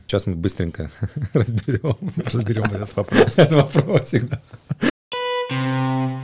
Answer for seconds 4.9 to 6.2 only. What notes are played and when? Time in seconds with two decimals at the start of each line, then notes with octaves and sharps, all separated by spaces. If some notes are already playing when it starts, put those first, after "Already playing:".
5.13 B4
5.51 C3